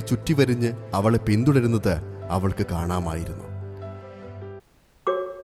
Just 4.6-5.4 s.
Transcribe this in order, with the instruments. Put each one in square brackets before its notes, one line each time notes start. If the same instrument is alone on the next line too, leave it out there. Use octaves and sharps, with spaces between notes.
[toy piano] F#4 A#4 C#5 D6